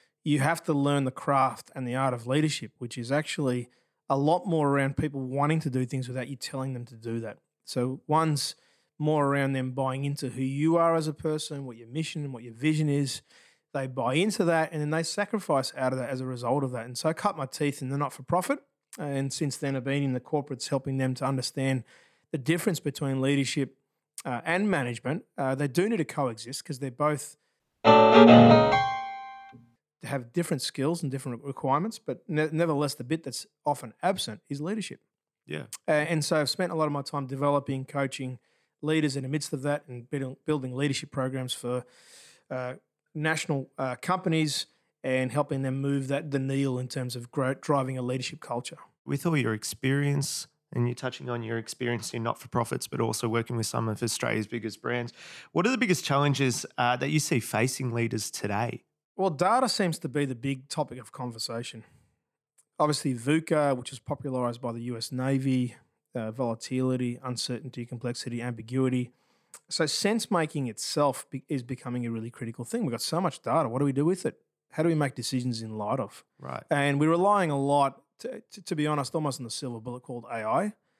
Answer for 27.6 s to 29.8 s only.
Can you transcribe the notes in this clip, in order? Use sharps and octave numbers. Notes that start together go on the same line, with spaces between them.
A2 F#3 A3 D4
A3 A#3 C#4 G4 G#4 A#4
F#2 A#2 D3 D#3 F3 G#3
C#2 D#4
G5 C6 C#6